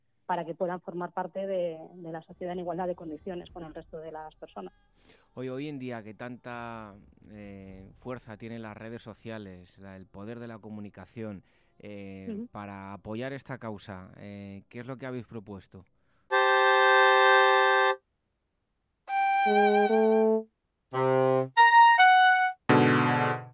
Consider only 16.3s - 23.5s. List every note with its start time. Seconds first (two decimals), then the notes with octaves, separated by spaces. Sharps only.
16.31 G4 C5 A5
19.10 G5
19.47 G#3
19.89 A3
20.94 C3
21.57 A#5
21.98 F#5
22.69 G#2 B2 D3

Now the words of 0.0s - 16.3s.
para que puedan formar parte de, la sociedad en igualdad de condiciones con el resto de las personas. Hoy, hoy en día que tanta eh, fuerza tienen las redes sociales, el poder de la comunicación, eh, para apoyar esta causa, eh, ¿qué es lo que habéis propuesto?